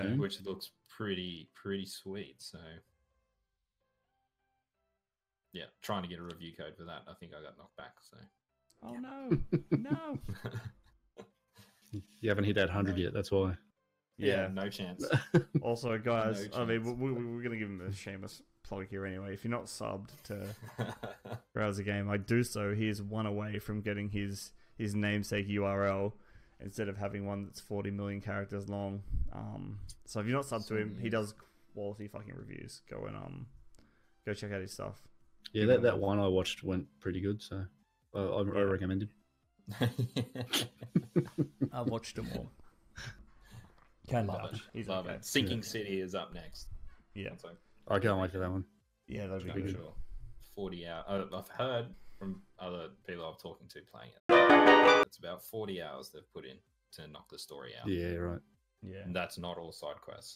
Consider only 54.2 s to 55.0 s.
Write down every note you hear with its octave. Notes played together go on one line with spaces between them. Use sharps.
F4 B4 D5 D#5
D4 G#4 D#5 F#5
D4 G4 B4 D#5 F#5 A#5
G#4 B4 D6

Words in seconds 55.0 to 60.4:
It's about 40 hours they've put in to knock the story out. Yeah, right. Yeah, And that's not all side quests.